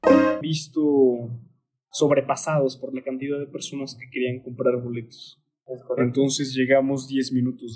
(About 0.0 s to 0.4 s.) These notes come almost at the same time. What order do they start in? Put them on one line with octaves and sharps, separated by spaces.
D#5 C5 C#4 D#4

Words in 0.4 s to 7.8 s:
visto sobrepasados por la cantidad de personas que querían comprar boletos. Entonces llegamos 10 minutos